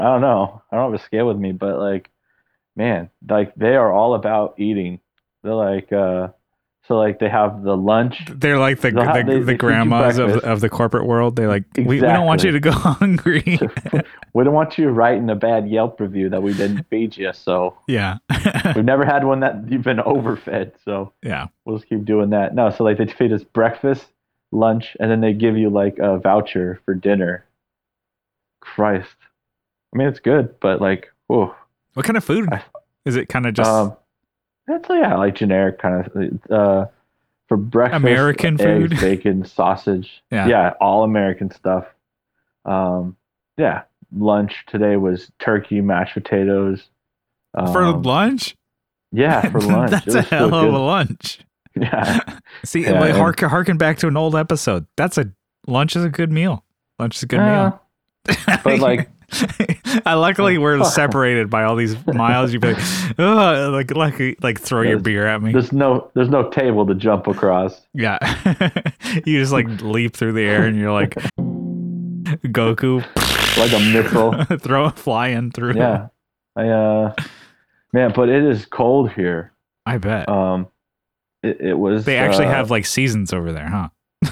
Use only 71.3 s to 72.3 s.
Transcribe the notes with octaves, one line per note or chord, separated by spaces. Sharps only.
C3 F3 A#3 C4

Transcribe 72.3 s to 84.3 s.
Goku, like a missile. throw a flying through. yeah, I uh, man, but it is cold here. I bet Um, it, it was. they actually uh, have like seasons over there, huh?